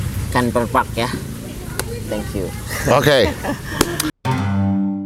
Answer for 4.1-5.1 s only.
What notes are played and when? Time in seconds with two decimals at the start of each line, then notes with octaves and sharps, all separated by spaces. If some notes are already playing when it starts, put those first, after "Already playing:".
4.25 C3
4.31 F2
4.38 G2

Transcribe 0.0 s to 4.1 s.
Canper Park ya. Thank you. Oke.